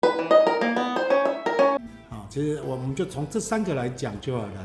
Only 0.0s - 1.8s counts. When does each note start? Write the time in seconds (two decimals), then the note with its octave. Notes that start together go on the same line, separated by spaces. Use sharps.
0.03 B4
0.19 E3
0.31 D#5
0.47 A#4
0.61 A#3
0.76 B3
0.96 C5
1.10 C#4
1.25 E5
1.46 A#4
1.59 C#4